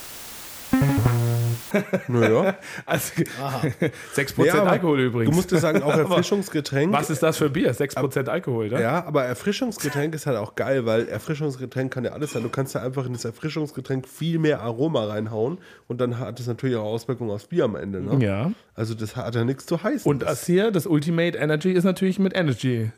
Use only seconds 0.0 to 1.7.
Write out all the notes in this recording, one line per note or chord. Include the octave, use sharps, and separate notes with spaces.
C4
C#3
C#4
G#2
A#2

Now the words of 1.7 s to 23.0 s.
Naja. Also 6% Ja, Alkohol übrigens. Du musst dir sagen, auch Erfrischungsgetränk. was ist das für Bier? 6% Alkohol, ne? Ja, aber Erfrischungsgetränk ist halt auch geil, weil Erfrischungsgetränk kann ja alles sein. Du kannst ja einfach in das Erfrischungsgetränk viel mehr Aroma reinhauen und dann hat das natürlich auch Auswirkungen aufs Bier am Ende. Ne? Ja. Also das hat ja nichts zu heißen. Und das hier, das Ultimate Energy, ist natürlich mit Energy.